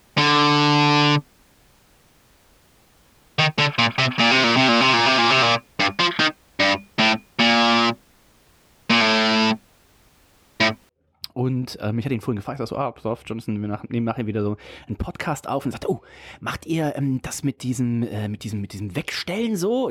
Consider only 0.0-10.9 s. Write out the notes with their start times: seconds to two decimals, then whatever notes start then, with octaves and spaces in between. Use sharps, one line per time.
0.18 D3
3.39 D#3
3.59 D3
3.79 A#2
3.98 C3
4.19 A#2
4.31 C3
4.44 A#2
4.56 C3
4.69 A#2
4.81 C3
4.94 A#2
5.06 C3
5.18 A#2
5.31 C3
5.43 A#2
5.80 G2
5.99 F3
6.19 D#3
6.60 G2
6.99 A2
7.40 A#2
8.90 A#2
9.01 A2
10.61 A2